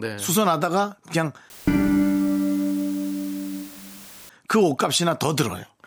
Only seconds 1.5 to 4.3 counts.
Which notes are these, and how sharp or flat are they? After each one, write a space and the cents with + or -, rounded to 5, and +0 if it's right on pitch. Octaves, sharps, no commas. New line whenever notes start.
G3 +0 D4 -15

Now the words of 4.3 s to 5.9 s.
그 옷값이나 더 들어요.